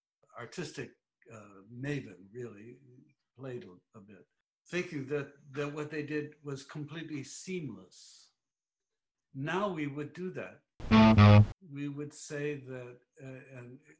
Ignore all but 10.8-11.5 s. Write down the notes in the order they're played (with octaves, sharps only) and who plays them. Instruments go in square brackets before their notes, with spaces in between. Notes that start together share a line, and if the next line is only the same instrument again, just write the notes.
[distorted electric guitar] A2
G#2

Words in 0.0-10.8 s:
artistic uh, maven, really played a, a, bit, thinking that, that what they did was completely seamless. Now we would do that.